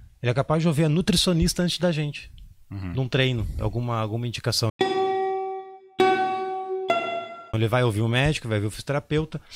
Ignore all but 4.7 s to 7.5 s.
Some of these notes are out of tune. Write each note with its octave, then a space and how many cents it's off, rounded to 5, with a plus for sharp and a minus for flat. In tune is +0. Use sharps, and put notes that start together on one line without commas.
G4 -40
F#4 +40
F5 -35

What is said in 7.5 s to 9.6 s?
Ele vai ouvir o médico, vai ouvir o fisioterapeuta.